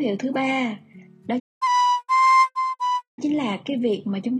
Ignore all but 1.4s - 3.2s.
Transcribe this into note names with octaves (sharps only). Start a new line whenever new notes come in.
C6
B5
C6
C6
B5